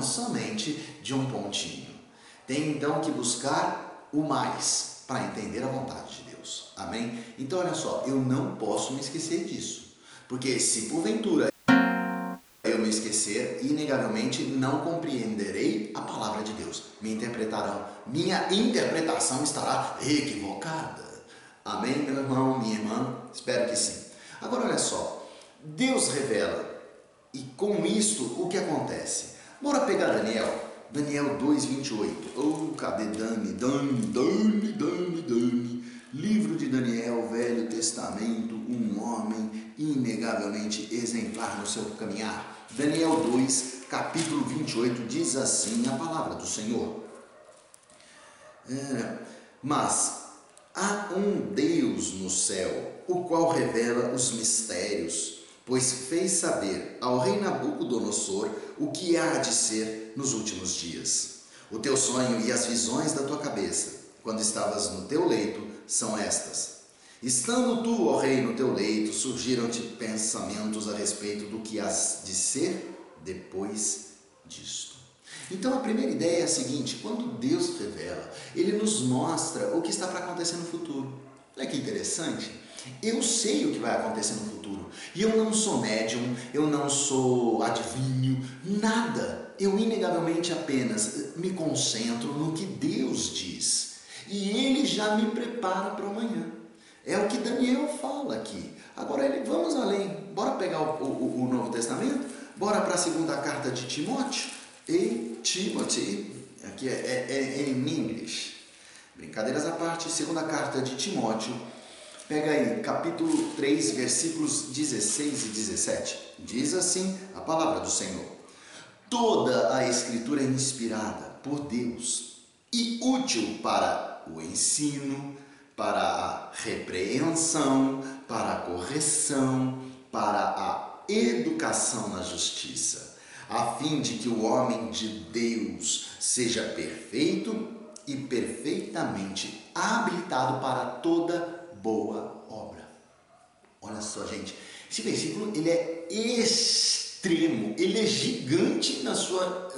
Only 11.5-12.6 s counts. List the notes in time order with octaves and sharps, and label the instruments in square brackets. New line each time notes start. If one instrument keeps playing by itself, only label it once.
[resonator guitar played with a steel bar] F#3 A#3 C4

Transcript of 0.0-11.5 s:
somente de um pontinho. Tem então que buscar o mais para entender a vontade de Deus. Amém? Então olha só, eu não posso me esquecer disso. Porque se porventura